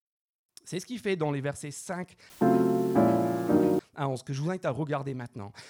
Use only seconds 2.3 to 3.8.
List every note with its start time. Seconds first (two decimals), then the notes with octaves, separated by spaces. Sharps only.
2.41 C#3 F#3 A3 C4 F4
2.95 A#2 F3 G#3 C#4 E4
3.48 G2 D#3 F#3 A#3 D#4